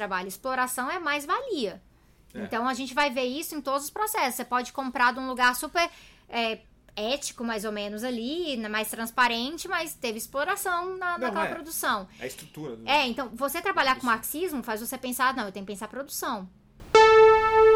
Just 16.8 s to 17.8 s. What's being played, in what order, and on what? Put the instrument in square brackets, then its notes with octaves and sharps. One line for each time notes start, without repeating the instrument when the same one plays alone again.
[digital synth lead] A4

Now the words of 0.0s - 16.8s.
trabalho. Exploração é mais valia. É. Então a gente vai ver isso em todos os processos. Você pode comprar de um lugar super é, ético, mais ou menos, ali, mais transparente, mas teve exploração na, Não, naquela é. produção. A estrutura do... É, então, você trabalhar com marxismo faz você pensar, não, eu tenho que pensar produção.